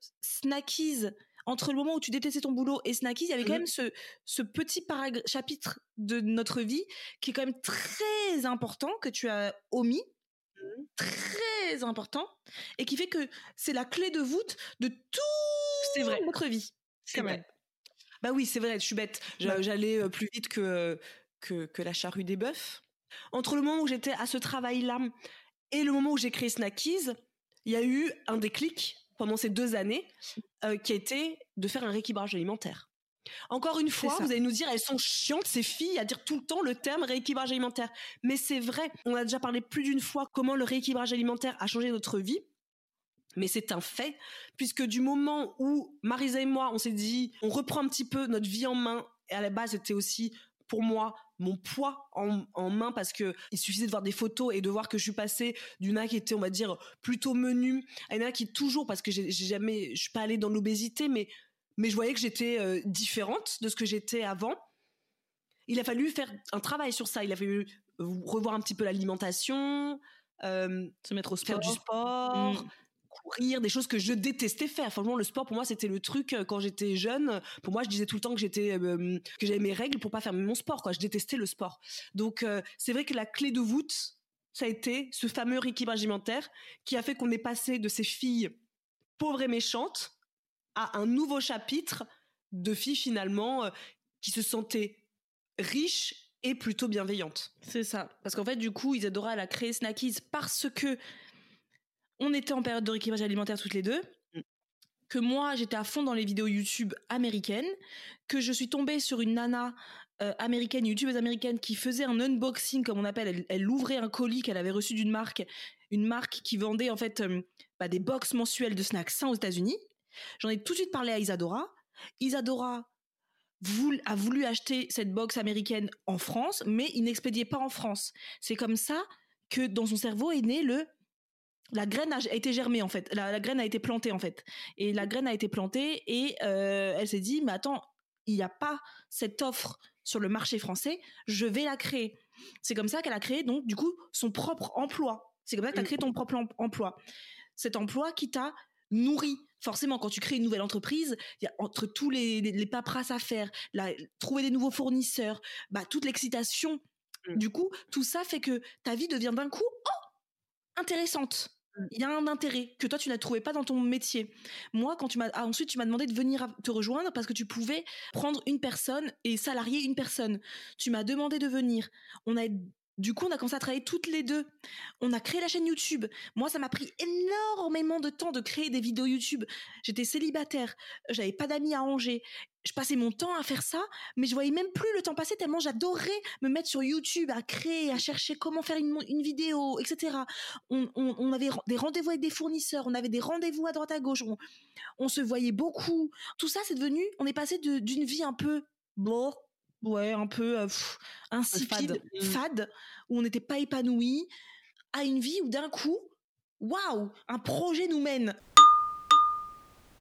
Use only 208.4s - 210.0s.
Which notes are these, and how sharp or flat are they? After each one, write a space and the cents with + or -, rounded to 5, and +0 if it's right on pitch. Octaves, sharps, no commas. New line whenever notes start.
D#6 -40
D#6 -40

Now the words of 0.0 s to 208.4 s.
Snackies, entre le moment où tu détestais ton boulot et Snackies, il y avait quand Mhm. même ce, ce petit chapitre de notre vie qui est quand même très important que tu as omis. Mhm. Très important et qui fait que c'est la clé de voûte de tout vrai. notre vie. C'est vrai. Bah oui, c'est vrai, je suis bête. Ouais. J'allais euh, plus vite que, que, que la charrue des bœufs. Entre le moment où j'étais à ce travail-là et le moment où j'ai créé Snackies, il y a eu un déclic pendant ces deux années euh, qui a été de faire un rééquilibrage alimentaire. Encore une fois, vous allez nous dire, elles sont chiantes, ces filles, à dire tout le temps le terme rééquilibrage alimentaire. Mais c'est vrai, on a déjà parlé plus d'une fois comment le rééquilibrage alimentaire a changé notre vie. Mais c'est un fait, puisque du moment où Marisa et moi, on s'est dit, on reprend un petit peu notre vie en main, et à la base, c'était aussi pour moi mon poids en, main parce que il suffisait de voir des photos et de voir que je suis passée d'une qui était on va dire plutôt menu à une qui toujours parce que j'ai jamais je suis pas allée dans l'obésité mais mais je voyais que j'étais euh, différente de ce que j'étais avant. Il a fallu faire un travail sur ça. Il a fallu revoir un petit peu l'alimentation, euh, se mettre au sport, faire du sport, mm. Des choses que je détestais faire. Franchement, le sport pour moi c'était le truc euh, quand j'étais jeune. Pour moi, je disais tout le temps que j'étais que j'avais mes règles pour pas faire mon sport. Je détestais le sport. Donc c'est vrai que la clé de voûte, ça a été ce fameux rééquilibrage alimentaire qui a fait qu'on est passé de ces filles pauvres et méchantes à un nouveau chapitre de filles finalement euh, qui se sentaient riches et plutôt bienveillantes. C'est ça. Parce qu'en fait, du coup, Isadora, elle a créé Snackies parce que on était en période de rééquilibrage alimentaire toutes les deux. Mm. Que moi, j'étais à fond dans les vidéos YouTube américaines. Que je suis tombée sur une nana euh, américaine, youtubeuse américaine, qui faisait un unboxing, comme on appelle. Elle, elle ouvrait un colis qu'elle avait reçu d'une marque. Une marque qui vendait, en fait, euh, bah, des box mensuelles de snacks sains aux États-Unis. J'en ai tout de suite parlé à Isadora. Isadora a voulu acheter cette box américaine en France, mais il n'expédiait pas en France. C'est comme ça que dans son cerveau est né le la graine a été germée en fait, la, graine a été plantée en fait, et la graine a été plantée et euh, elle s'est dit mais attends il n'y a pas cette offre sur le marché français, je vais la créer. C'est comme ça qu'elle a créé donc du coup son propre emploi. C'est comme ça que tu as créé ton propre emploi. Cet emploi qui t'a nourri forcément, quand tu crées une nouvelle entreprise, il y a entre tous les, les, paperasses à faire, trouver des nouveaux fournisseurs, bah, toute l'excitation. Mm. Du coup, tout ça fait que ta vie devient d'un coup, oh, intéressante. Il y a un intérêt que toi tu n'as trouvé pas dans ton métier. Moi, quand tu m'as ah, ensuite tu m'as demandé de venir te rejoindre parce que tu pouvais prendre une personne et salarier une personne. Tu m'as demandé de venir. On a du coup, on a commencé à travailler toutes les deux. On a créé la chaîne YouTube. Moi, ça m'a pris énormément de temps de créer des vidéos YouTube. J'étais célibataire, j'avais pas d'amis à Angers. Je passais mon temps à faire ça, mais je voyais même plus le temps passer tellement j'adorais me mettre sur YouTube à créer, à chercher comment faire une, vidéo, etc. On, avait des rendez-vous avec des fournisseurs, on avait des rendez-vous à droite à gauche, on, se voyait beaucoup. Tout ça, c'est devenu, on est passé d'une vie un peu bon, ouais, un peu euh, insipide, mm. fade. où on n'était pas épanoui, à une vie où d'un coup, waouh, un projet nous mène.